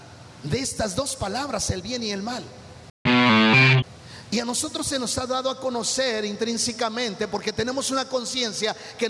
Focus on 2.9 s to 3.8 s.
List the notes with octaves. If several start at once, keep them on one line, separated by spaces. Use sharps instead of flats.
B2
A2
C3